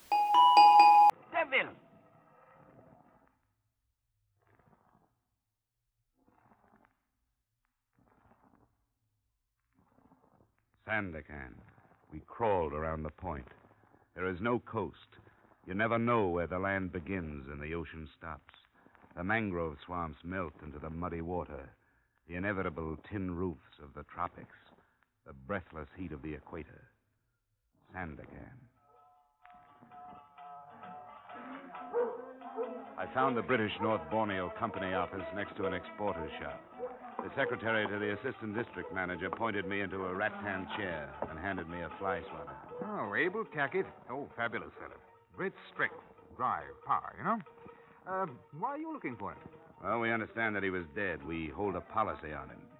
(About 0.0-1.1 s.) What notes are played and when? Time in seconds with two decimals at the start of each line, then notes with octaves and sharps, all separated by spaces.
0.12 G#5
0.34 B5
0.57 G#5
0.80 G#5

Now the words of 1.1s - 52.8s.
devil. Sandakan. We crawled around the point. There is no coast. You never know where the land begins and the ocean stops. The mangrove swamps melt into the muddy water, the inevitable tin roofs of the tropics, the breathless heat of the equator. Sandakan. I found the British North Borneo Company office next to an exporter's shop. The secretary to the assistant district manager pointed me into a rattan chair and handed me a fly swatter. Oh, Abel Tackett. Oh, fabulous fellow. Great strength, drive, power, you know? Uh, why are you looking for him? Well, we understand that he was dead. We hold a policy on him.